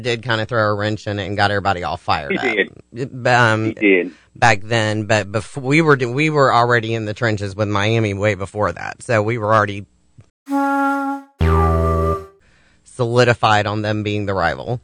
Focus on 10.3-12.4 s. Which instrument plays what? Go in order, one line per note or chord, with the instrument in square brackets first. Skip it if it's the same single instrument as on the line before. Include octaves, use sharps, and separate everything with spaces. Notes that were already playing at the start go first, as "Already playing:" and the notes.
[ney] C#4
[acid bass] E2 [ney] G4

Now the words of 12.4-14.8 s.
solidified on them being the rival.